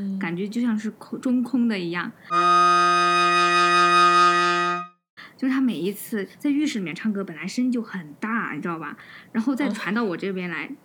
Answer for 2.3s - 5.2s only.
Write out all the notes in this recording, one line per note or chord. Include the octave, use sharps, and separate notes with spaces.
F3 D#6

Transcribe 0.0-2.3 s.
感觉就像是空中空的一样。